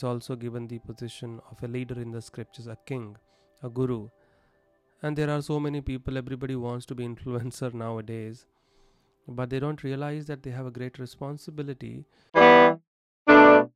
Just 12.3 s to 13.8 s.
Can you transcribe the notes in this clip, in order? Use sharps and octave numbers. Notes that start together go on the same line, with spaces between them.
E3 G3 B3
B2 A3 D4